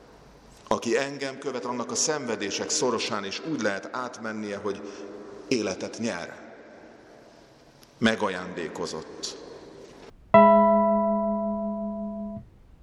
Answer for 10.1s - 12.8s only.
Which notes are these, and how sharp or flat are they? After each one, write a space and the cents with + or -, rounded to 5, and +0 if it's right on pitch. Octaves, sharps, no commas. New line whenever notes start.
G#3 -5 E5 +20 B5 +0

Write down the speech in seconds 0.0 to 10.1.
Aki engem követ, annak a szenvedések szorosán is úgy lehet átmennie, hogy életet nyer. Megajándékozott.